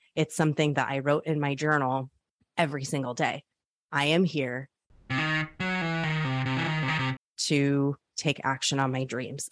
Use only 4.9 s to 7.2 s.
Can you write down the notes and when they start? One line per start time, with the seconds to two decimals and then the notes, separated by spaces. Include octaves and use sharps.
5.10 C3
5.18 D#3
5.60 F#3
5.81 E3
6.04 D#3
6.25 C3
6.46 C3
6.57 E3
6.66 D#3
6.83 C3
6.88 D#3
6.99 C3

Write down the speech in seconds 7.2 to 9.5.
to take action on my dreams.